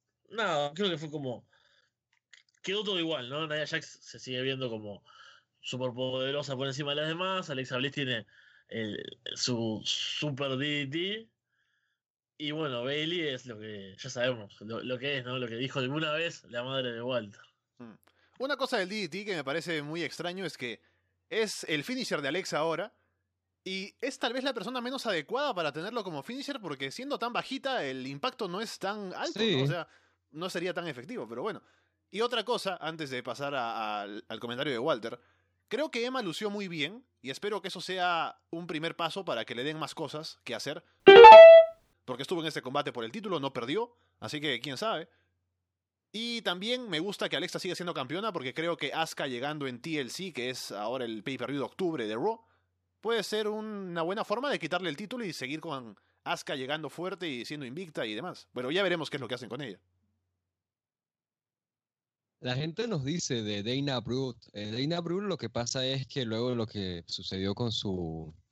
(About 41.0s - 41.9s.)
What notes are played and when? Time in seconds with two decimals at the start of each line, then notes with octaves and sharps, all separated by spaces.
41.08 G4
41.16 A#4
41.24 A5
41.32 E5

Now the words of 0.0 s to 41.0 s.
nada, creo que fue como. Quedó todo igual, ¿no? Naya Jax se sigue viendo como súper poderosa por encima de las demás. Alexa Bliss tiene su super DDT y bueno, Bailey es lo que ya sabemos, lo, que es, ¿no? Lo que dijo alguna vez la madre de Walter. Hmm. Una cosa del DDT que me parece muy extraño es que es el finisher de Alexa ahora Y es tal vez la persona menos adecuada para tenerlo como finisher porque siendo tan bajita el impacto no es tan alto, Sí. ¿no? o sea, no sería tan efectivo, pero bueno. Y otra cosa, antes de pasar a- al- al comentario de Walter, creo que Emma lució muy bien y espero que eso sea un primer paso para que le den más cosas que hacer,